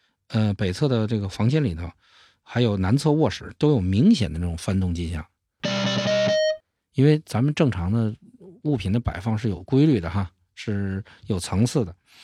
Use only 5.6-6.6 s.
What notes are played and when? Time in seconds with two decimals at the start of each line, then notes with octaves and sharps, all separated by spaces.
5.65 B2 G3 D5
5.86 D5
5.98 D5
6.07 D#5
6.29 D#5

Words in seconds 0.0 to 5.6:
呃北侧的这个房间里头，还有南侧卧室都有明显的那种翻动迹象，